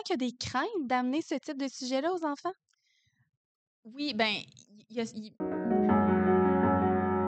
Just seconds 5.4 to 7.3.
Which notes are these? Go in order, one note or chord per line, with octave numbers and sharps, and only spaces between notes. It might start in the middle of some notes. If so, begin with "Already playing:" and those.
Already playing: F#3 C#4 D#4 A#4
D#4
A#3
G#3 F#4
F#2
F#3
F#4
C#4
F#2
F#4
F#4